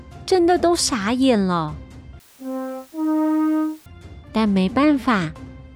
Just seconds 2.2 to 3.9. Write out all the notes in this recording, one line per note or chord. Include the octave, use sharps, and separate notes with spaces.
C4
D#4